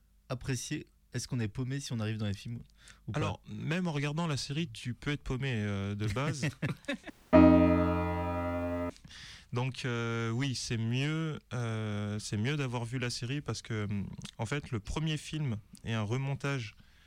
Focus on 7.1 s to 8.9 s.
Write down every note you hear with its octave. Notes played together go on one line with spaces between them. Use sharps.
F2 D#4